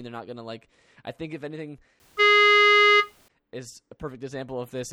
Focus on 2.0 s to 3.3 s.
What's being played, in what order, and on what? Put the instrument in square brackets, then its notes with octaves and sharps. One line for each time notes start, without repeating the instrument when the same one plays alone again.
[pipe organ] G#4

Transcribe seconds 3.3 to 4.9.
Is a perfect example of this.